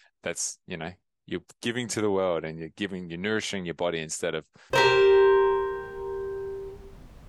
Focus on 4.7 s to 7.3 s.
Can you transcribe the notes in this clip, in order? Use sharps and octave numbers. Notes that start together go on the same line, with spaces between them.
G4 A#4 C5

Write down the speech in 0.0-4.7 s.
that's, you know, you're giving to the world and you're giving, you're nourishing your body instead of